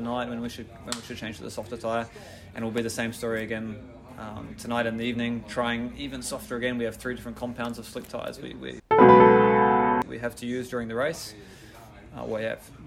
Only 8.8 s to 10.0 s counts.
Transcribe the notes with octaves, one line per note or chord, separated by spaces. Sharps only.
A4
C#2 B2 F#3 B4
B4
A4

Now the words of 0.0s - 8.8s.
night when we should when we should change to the softer tire, and it will be the same story again um, tonight in the evening. Trying even softer again. We have three different compounds of slick tires we, we,